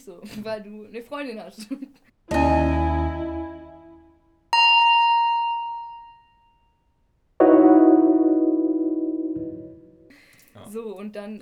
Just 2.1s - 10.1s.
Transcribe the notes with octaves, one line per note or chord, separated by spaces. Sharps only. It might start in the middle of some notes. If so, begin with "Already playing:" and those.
D#2 C#4 E4 D#5 G#5 A5
A#5
D#4 E4 F#4 B4 C#5 D#5